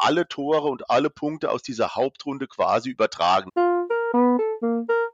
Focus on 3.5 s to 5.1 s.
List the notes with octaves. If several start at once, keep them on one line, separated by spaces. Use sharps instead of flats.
F4
A#4
B3
A4
A#3
A#4